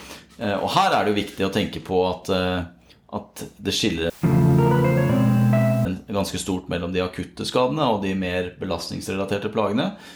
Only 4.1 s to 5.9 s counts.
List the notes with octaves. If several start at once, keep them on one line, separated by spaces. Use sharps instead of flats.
E2 C#3 F3 A3
A#4
B4
C5
C#5
B2 G#3 C4 D5
E5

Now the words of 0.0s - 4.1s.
Eh, og her er det jo viktig å tenke på at, eh, at det skiller